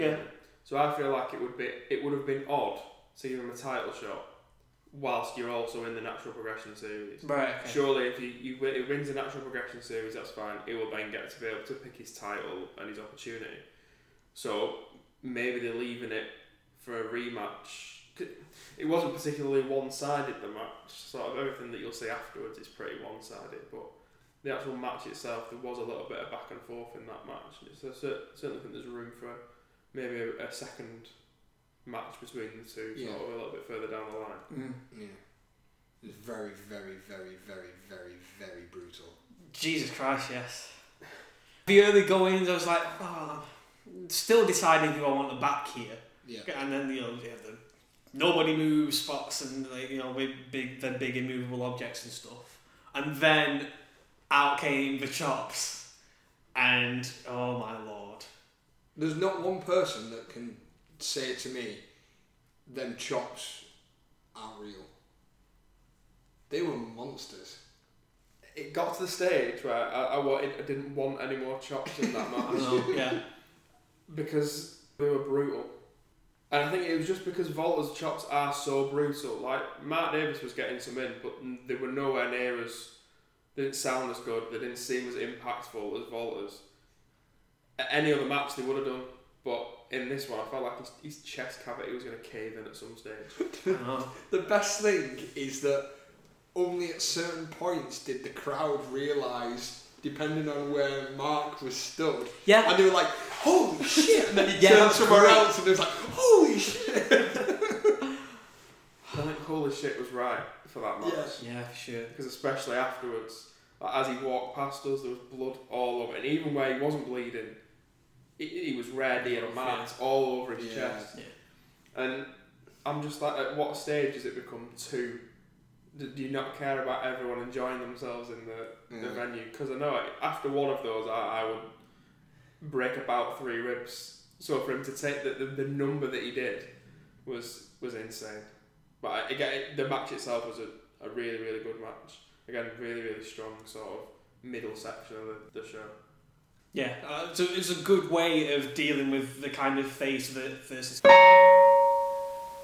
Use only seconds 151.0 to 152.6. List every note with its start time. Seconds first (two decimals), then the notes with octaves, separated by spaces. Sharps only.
151.05 C#5 A#5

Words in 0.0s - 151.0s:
Yeah. So I feel like it would be it would have been odd to give him a title shot whilst you're also in the natural progression series. Right, okay. Surely, if he, you he wins the natural progression series, that's fine. He will then get to be able to pick his title and his opportunity. So maybe they're leaving it for a rematch. It wasn't particularly one-sided the match. Sort of everything that you'll see afterwards is pretty one-sided, but the actual match itself, there was a little bit of back and forth in that match. So I cer- certainly think there's room for maybe a, a second match between the two, Yeah. sort of a little bit further down the line. Mm. Yeah. It was very, very, very, very, very, very brutal. Jesus Christ, yes. The early goings, I was like, oh, still deciding who I want to back here. Yeah. And then, you know, you have the nobody moves spots and, like, you know, big, big, the big immovable objects and stuff. And then out came the chops. And, oh my lord. There's not one person that can say to me, them chops aren't real. They were monsters. It got to the stage where I, I wanted, I didn't want any more chops in that match know, yeah. because they were brutal. And I think it was just because Walter's chops are so brutal. Like Mark Davis was getting some in, but they were nowhere near as. They didn't sound as good. They didn't seem as impactful as Walter's. At any other match, they would have done. But in this one, I felt like his, his chest cavity was going to cave in at some stage. I. The best thing is that only at certain points did the crowd realise, depending on where Mark was stood, Yeah. and they were like, "Holy shit!" And then he Yeah, turned that's somewhere great. else, and it was like, "Holy shit!" I all the shit was right for that match. Yeah, for sure. Because especially afterwards, like, as he walked past us, there was blood all over, and even where he wasn't bleeding, he, he was red. He had a marks all over his Yeah. chest. Yeah. And I'm just like, at what stage has it become too? Do do you not care about everyone enjoying themselves in the, the venue? Because I know after one of those, I, I would break about three ribs. So for him to take the, the, the number that he did was was insane. But uh, again, the match itself was a, a really really good match. Again, really really strong sort of middle section of the, the show. Yeah, uh, so it's a good way of dealing with the kind of face versus